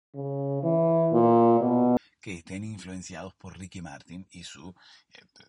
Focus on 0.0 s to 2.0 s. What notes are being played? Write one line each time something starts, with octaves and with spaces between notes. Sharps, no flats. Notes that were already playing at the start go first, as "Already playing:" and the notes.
C#3
E3
A#2
B2